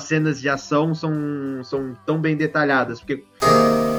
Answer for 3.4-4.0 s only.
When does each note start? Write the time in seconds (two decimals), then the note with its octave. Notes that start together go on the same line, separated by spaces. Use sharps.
3.42 C3 D#3 A#3 D#4 G#4